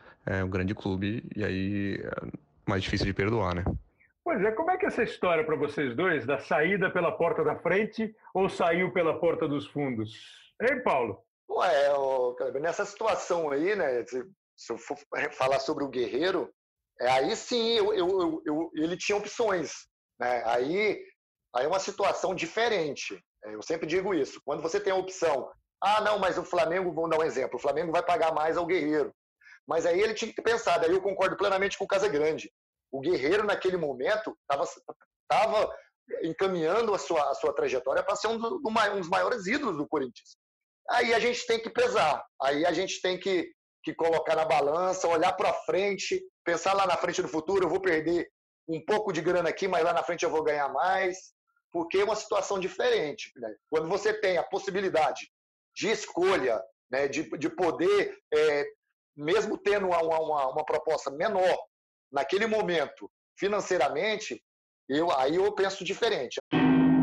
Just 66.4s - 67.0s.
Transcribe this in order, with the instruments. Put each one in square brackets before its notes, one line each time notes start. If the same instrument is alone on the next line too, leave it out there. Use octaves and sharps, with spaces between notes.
[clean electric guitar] E2 C3 D#3 F#4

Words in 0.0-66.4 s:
é um grande clube e aí é mais difícil de perdoar, né? Pois é, como é que é essa história para vocês dois, da saída pela porta da frente ou saiu pela porta dos fundos? Hein, Paulo? Ué, nessa situação aí, né, se, se eu for falar sobre o Guerreiro, é, aí sim eu, eu, eu, ele tinha opções. Né? Aí, aí é uma situação diferente. É, eu sempre digo isso. Quando você tem a opção, ah, não, mas o Flamengo, vamos dar um exemplo, o Flamengo vai pagar mais ao Guerreiro. Mas aí ele tinha que pensar, daí eu concordo plenamente com o Casagrande. O Guerreiro, naquele momento, estava encaminhando a sua, a sua trajetória para ser um, do, um dos maiores ídolos do Corinthians. Aí a gente tem que pesar, aí a gente tem que, que colocar na balança, olhar para frente, pensar lá na frente no futuro, eu vou perder um pouco de grana aqui, mas lá na frente eu vou ganhar mais, porque é uma situação diferente. Né? Quando você tem a possibilidade de escolha, né, de, de poder, é, mesmo tendo uma, uma, uma proposta menor, naquele momento, financeiramente, eu, aí eu penso diferente.